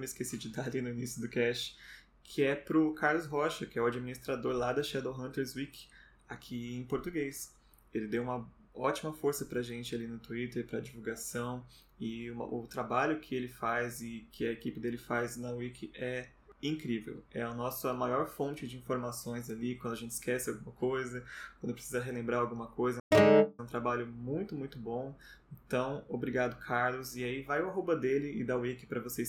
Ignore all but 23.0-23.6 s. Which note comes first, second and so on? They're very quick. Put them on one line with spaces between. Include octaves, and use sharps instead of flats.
D#4 D3 G#3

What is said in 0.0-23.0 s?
me esqueci de dar ali no início do cast, que é pro Carlos Rocha, que é o administrador lá da Shadowhunters Week, aqui em português. Ele deu uma ótima força pra gente ali no Twitter, pra divulgação, e uma, o trabalho que ele faz e que a equipe dele faz na Wiki é incrível. É a nossa maior fonte de informações ali quando a gente esquece alguma coisa, quando precisa relembrar alguma coisa.